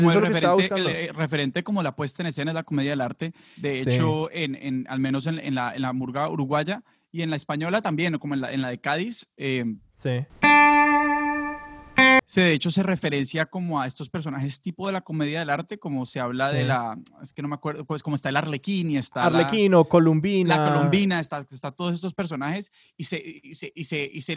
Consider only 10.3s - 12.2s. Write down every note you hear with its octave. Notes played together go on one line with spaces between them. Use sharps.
D4
C4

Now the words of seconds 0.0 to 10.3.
Como eso el, referente, el, eh, referente como la puesta en escena es la comedia del arte. De hecho, en, en, al menos en, en, la, en la murga uruguaya y en la española también, como en la, en la de Cádiz, eh, sí.